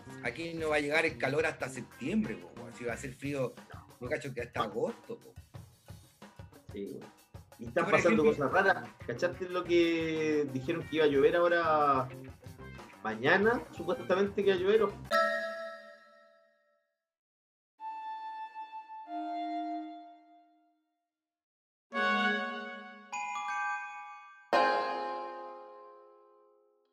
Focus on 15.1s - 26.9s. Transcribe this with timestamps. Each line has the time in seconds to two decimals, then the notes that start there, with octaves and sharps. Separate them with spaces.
15.11 D5 E5 E6 G#6 A#6
17.81 A5
19.06 D#4 F5
21.94 G#3 A#3 C#5 F#5
23.12 G#5 B5 C7 D#7
23.35 D6 D#7
23.48 G6 C#7 D#7
24.53 C4 F4 G#4 G5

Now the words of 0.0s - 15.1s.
aquí no va a llegar el calor hasta septiembre, po, si va a ser frío, yo cacho que hasta agosto, po. Sí. Y están Por pasando ejemplo- cosas raras. ¿Cachaste lo que dijeron que iba a llover ahora? Mañana, supuestamente que iba a llover.